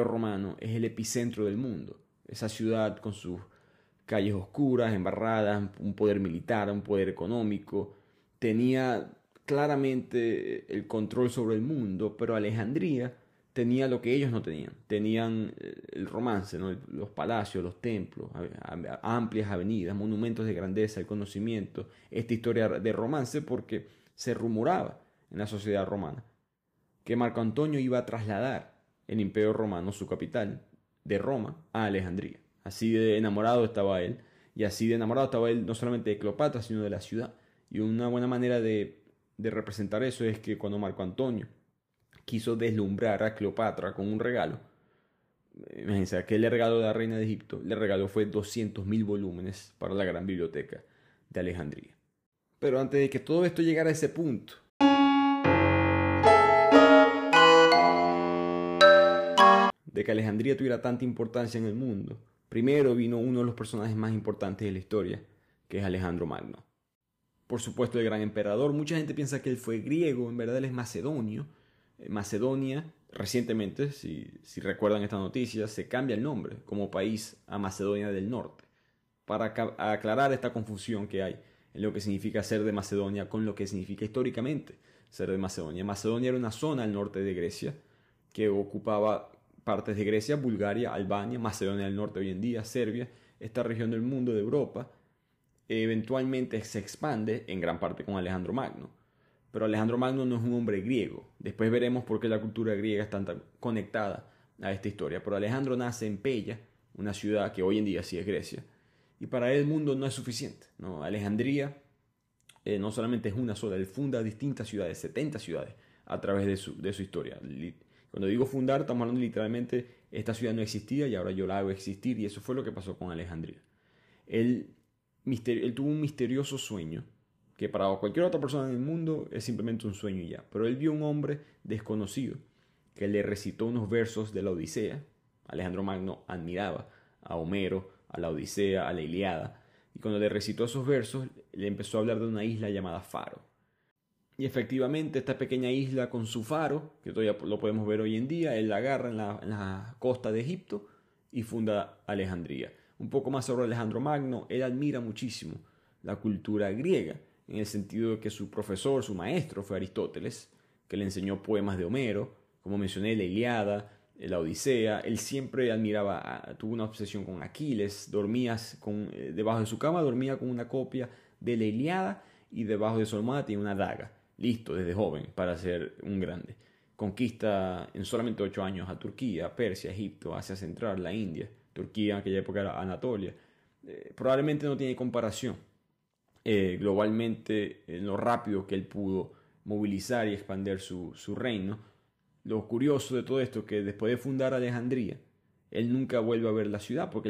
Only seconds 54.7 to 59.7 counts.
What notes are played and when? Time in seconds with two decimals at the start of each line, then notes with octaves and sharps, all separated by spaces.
54.81 C#4
55.44 F#1
56.23 G#4 A4 E5
56.72 C#4 A#4 D#5
57.33 E3 G#5 B5 C6 F#6
57.72 F2 F5
58.81 D5 E6 G6
59.38 G3 A#3 B5 C#6 G#6